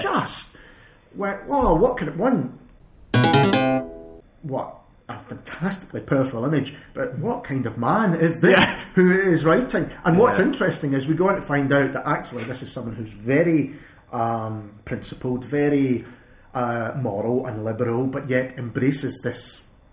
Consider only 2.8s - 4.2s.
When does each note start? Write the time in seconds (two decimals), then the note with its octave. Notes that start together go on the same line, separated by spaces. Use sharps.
3.14 B2
3.24 E3
3.33 C#3
3.43 G3
3.53 C3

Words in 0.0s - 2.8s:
just went, "Whoa, what could one?